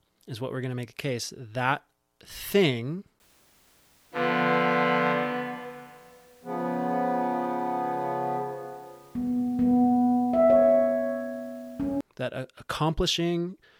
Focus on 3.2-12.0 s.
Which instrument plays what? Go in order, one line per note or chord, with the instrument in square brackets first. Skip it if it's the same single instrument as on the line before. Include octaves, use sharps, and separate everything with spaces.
[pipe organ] D3 F3 [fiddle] B3
[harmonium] C#3 F3 B3
[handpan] B3
B3
E5
C#5
C#4